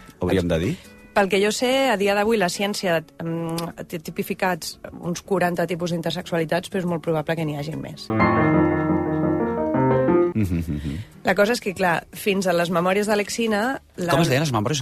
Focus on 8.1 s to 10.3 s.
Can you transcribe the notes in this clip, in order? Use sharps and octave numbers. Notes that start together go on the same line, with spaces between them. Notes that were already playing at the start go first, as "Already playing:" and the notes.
Already playing: A2
F2 C6 C7
D#3
F2
D#3
F2
D#3
F2
A#3
D#4
C3
C4
F3